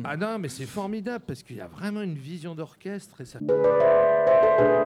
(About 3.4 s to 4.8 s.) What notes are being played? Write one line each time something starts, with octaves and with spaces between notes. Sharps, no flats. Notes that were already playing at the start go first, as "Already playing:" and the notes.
Already playing: D3 A3 D4
G#4 B4
B4 D5
C5 E5
C5 E5
A4 C5
B2 A3 D4 G#4 B4